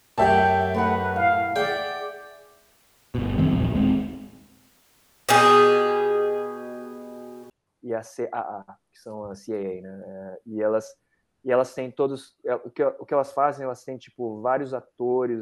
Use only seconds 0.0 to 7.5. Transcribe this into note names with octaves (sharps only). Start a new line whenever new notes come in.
F#2 A3 G4 E5 F#5 G5 A5
A3 D#4 B4 F#5
A2 F5
G#4 D5 E5 F#5 G5
G1 B2
F#2 D#3 G3 C4
D#1 A#1 E2
D#1 G#3 C4
B2 G4 G#4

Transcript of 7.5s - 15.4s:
e a CAA que são a CAA né? E elas e elas têm todos o que, o que elas fazem elas têm tipo vários atores